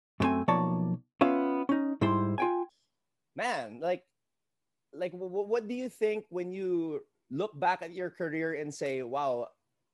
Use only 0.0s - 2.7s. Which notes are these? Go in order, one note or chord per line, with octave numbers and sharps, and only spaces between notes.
F#2 C3 A3 C4 G#5
B1 F3 A#3 C#5 D5 A5
B3 C#4 F4 E5 F5
C#4 D#4
G#2 G3 E4 C5 C6
F4 G5 G#5